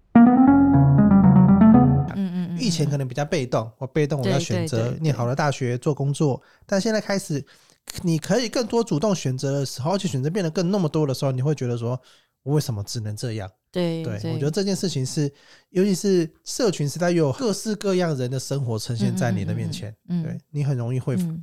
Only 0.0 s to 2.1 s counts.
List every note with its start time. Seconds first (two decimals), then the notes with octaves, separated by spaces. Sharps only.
0.15 A#3
0.26 B3
0.37 C4
0.47 F1 C#4
0.73 E2 C#3
0.98 F1 G#3
1.11 G3
1.23 E2 C#3 F#3
1.36 F#3
1.48 F1 G3
1.61 A3
1.73 E2 C#3 B3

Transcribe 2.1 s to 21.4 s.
嗯嗯嗯，以前可能比较被动，我被动我要选择念好了大学做工作，但现在开始。你可以更多主动选择的时候，而且选择变得更那么多的时候，你会觉得说，我为什么只能这样？对对，我觉得这件事情是，尤其是社群时代，又有各式各样人的生活呈现在你的面前，嗯，对你很容易会